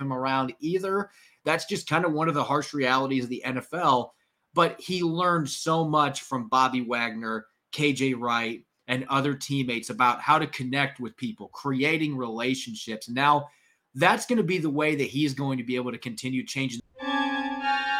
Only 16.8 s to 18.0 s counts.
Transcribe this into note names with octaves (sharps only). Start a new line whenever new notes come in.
C4 C#4 A5 D6 G#6
G#5 C#6 F6 G6 A6 A#6